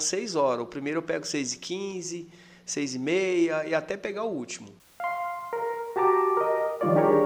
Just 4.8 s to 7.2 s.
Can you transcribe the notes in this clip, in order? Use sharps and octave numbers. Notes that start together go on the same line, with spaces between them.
F5 C6
A#4
F#4 G4 A5 A#5 D6
A#4 D#5
D#3 F3 G3 F4 C#5 D5
D4 G4 G#4 A#4 C#5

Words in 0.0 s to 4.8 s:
6 horas. O primeiro eu pego 6 e 15, 6 e meia e até pegar o último.